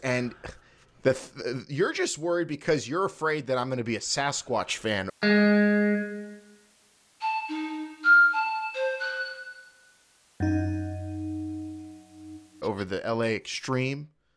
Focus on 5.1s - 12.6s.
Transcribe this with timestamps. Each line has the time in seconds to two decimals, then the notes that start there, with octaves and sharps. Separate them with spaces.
5.23 G#3
7.21 A5
7.48 D#4
8.03 F6
8.32 A5
8.74 C5
8.99 F#6
10.40 F#2 D#4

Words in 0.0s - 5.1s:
And the you're just worried because you're afraid that I'm going to be a Sasquatch fan